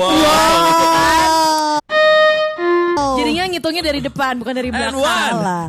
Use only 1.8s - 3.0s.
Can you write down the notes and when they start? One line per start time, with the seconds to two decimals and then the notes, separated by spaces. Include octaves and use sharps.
1.91 D#5
2.59 F4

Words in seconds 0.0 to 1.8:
Wow. Wow.